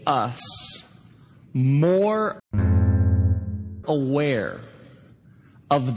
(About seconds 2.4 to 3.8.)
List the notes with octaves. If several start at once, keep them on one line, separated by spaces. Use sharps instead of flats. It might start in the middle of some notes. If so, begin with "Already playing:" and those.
F2 G#2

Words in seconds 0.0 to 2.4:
us more